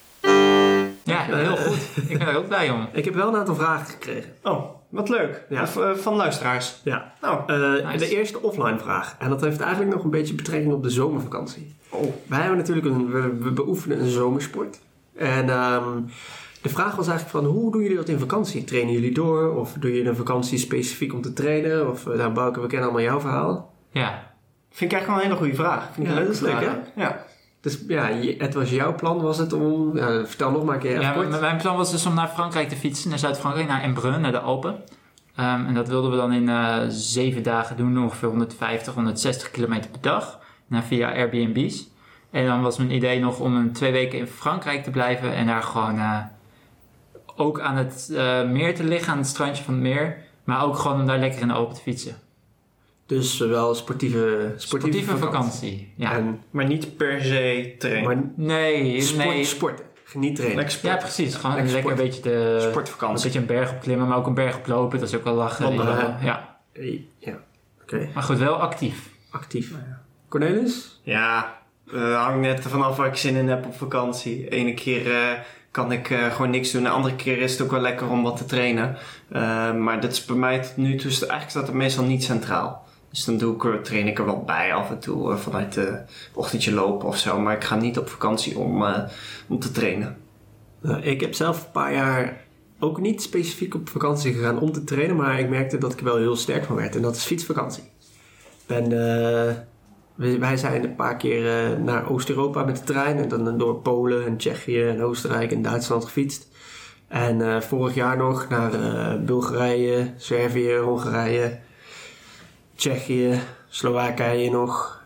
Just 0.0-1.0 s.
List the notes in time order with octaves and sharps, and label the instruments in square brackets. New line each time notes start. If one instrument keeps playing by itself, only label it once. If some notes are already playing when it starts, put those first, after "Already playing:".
[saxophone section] G2 D3 G4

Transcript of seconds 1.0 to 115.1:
Ja, heel goed. Ik ben er ook blij om. Ik heb wel een aantal vragen gekregen. Oh, wat leuk. Ja. Of, eh, van luisteraars. Ja. Nou, Eh, Nice. De eerste offline vraag. En dat heeft eigenlijk nog een beetje betrekking op de zomervakantie. oh. Wij hebben natuurlijk een, we, we beoefenen een zomersport. En ehm, de vraag was eigenlijk van hoe doen jullie dat in vakantie? Trainen jullie door? Of doe je een vakantie specifiek om te trainen? Of nou Bouke, we kennen allemaal jouw verhaal. Ja. Vind ik eigenlijk wel een hele goede vraag. Vind ik Ja, een dat is leuke leuk, vraag. Ja. Dus ja, het was jouw plan was het om... ja, vertel nog maar een keer even ja kort. mijn- plan was dus om naar Frankrijk te fietsen, naar Zuid-Frankrijk, naar Embrun, naar de Alpen. Ehm, en dat wilden we dan in eh, zeven dagen doen, ongeveer 150, 160 kilometer per dag. Nou, via Airbnb's. En dan was mijn idee nog om een twee weken in Frankrijk te blijven en daar gewoon eh, ook aan het eh, meer te liggen, aan het strandje van het meer. Maar ook gewoon om daar lekker in de Alpen te fietsen. Dus wel sportieve, sportieve, Sportieve vakantie. Ja. En, Maar niet per se trainen. maar nee, sport, nee. sporten. Niet trainen. Ja, precies. Gewoon Lekker lekker, een beetje de... Een Sportvakantie. beetje een berg opklimmen, maar ook een berg oplopen. Dat is ook wel lachen. Wandelen? Ja. Eh, Ja, oké. Maar goed, wel actief. Actief. Cornelis? Ja, uh, hangt net vanaf waar ik zin in heb op vakantie. Ene keer uh, kan ik uh, gewoon niks doen. De andere keer is het ook wel lekker om wat te trainen. Uh, maar dat is bij mij tot nu toe... Eigenlijk staat het meestal niet centraal. Dus dan doe ik, er- train ik er wel bij af en toe. uh, vanuit de ochtendje lopen of zo. Maar ik ga niet op vakantie om, uh, om te trainen. Nou, ik heb zelf een paar jaar ook niet specifiek op vakantie gegaan om te trainen. Maar ik merkte dat ik er wel heel sterk van werd. En dat is fietsvakantie. Ben... eh, wij- zijn een paar keer eh, naar Oost-Europa met de trein. En dan door Polen en Tsjechië en Oostenrijk en Duitsland gefietst. En eh, vorig jaar nog naar eh, Bulgarije, Servië, Hongarije, Tsjechië, Slowakije nog.